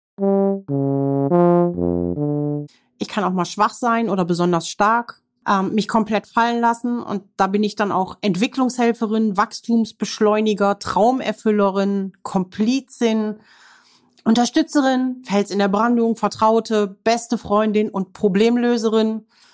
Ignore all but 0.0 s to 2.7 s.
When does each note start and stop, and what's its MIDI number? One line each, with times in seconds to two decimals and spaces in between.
0.20 0.54 55
0.69 1.29 49
1.30 1.69 53
1.76 2.12 41
2.16 2.62 50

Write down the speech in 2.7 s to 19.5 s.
Ich kann auch mal schwach sein oder besonders stark, ähm, mich komplett fallen lassen. Und da bin ich dann auch Entwicklungshelferin, Wachstumsbeschleuniger, Traumerfüllerin, Komplizin, Unterstützerin, Fels in der Brandung, Vertraute, beste Freundin und Problemlöserin.